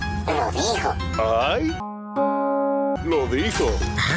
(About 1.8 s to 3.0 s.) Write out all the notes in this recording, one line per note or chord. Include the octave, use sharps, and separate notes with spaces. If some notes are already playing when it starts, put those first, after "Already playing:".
Already playing: G#3
G#3 C#4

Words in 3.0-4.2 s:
Lo dijo.